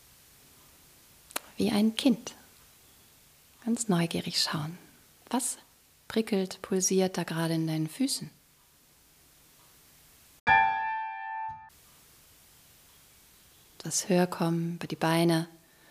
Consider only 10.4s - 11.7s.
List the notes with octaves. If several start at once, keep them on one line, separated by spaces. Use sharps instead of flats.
G5 A5 G#6 A6 D7